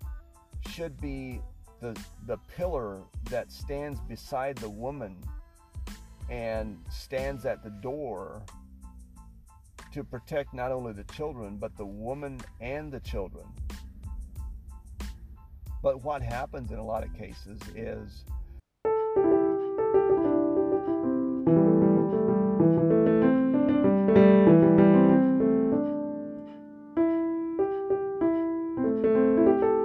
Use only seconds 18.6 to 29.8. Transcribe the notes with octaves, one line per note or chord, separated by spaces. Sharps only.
A4
G4
E4
G4
A4
G4
G4
E4
D4
E4
G4
G4
E4
C4
E3
G3
A3
G3
G3
A3
G3
E3
E3
A3
A3
C4
D4
D4
G3
A3
G3
E3
G3
G3
C4
C4
A3
D4
E4
G4
G4
E4
C4
A3
A3
C4
E4
G4
A4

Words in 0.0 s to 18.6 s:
should be the the pillar that stands beside the woman and stands at the door to protect not only the children but the woman and the children. But what happens in a lot of cases is